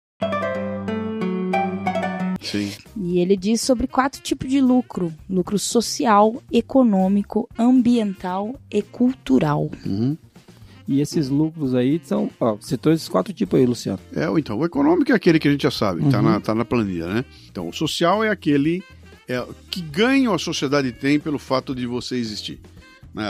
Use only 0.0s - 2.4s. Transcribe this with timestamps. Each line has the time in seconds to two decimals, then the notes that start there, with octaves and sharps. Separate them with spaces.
0.22 G2 E5
0.32 D5
0.42 C5 E5
0.55 G2
0.88 A3
1.21 F#3
1.53 G2 E5 G5
1.86 F#3 F#5
1.95 E5
2.03 D5 F#5
2.20 F#3